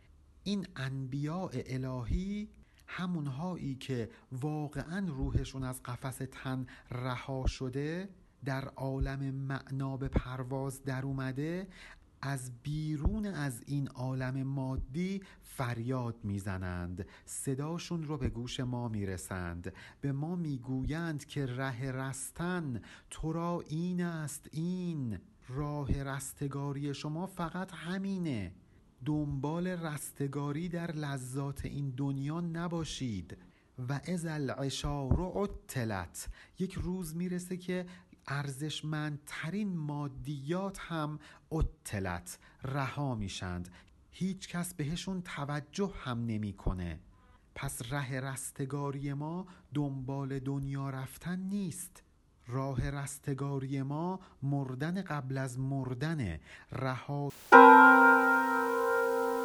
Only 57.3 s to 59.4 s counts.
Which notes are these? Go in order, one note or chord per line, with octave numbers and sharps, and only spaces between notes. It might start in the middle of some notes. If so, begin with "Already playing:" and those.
C4 A#4 B4 A5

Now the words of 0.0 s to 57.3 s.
این انبیاء الهی همونهایی که واقعا روحشون از قفس تن رها شده در عالم معنا به پرواز در اومده از بیرون از این عالم مادی فریاد می‌زنند. صداشون رو به گوش ما می‌رسند. به ما می‌گویند که ره رستن تو را این است این راه رستگاری شما فقط همینه. دنبال رستگاری در لذات این دنیا نباشید. و از العشار عطلت یک روز می‌رسه که ارزشمندترین مادیات هم عطلت رها میشند. هیچ کس بهشون توجه هم نمی‌کنه. پس ره رستگاری ما دنبال دنیا رفتن نیست. راه رستگاری ما مردن قبل از مردن رها